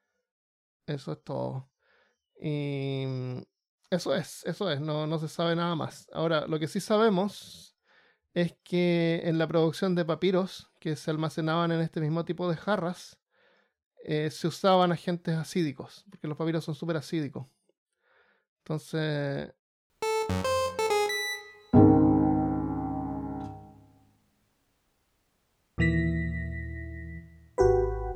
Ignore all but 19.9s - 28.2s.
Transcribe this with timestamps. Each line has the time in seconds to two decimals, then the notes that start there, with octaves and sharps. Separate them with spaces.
20.02 A4
20.29 F#2
20.44 C5
20.79 A4
20.90 G#4
21.09 B6
21.73 C#2 G#2 D#3 C4
25.78 D#2 A#2 E3 A#6 B6
27.58 G#1 F#4 G4 B4